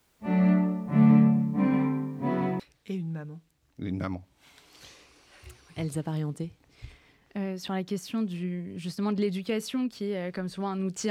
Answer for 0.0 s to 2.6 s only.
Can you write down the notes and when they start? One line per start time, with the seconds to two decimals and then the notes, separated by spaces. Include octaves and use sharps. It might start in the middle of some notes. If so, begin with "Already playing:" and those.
0.23 F#3 A3 D4
0.89 D3 F#3 A3 D4
1.55 D3 G3 C4
2.20 C#3 F#3 B3 E4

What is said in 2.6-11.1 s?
Et une maman. Une maman. Elsa Parienté euh, sur la question du, justement de l'éducation, qui est euh, comme souvent un outil